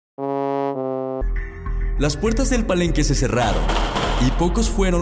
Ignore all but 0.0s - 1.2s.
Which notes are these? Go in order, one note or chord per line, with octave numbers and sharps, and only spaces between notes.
C#3
C3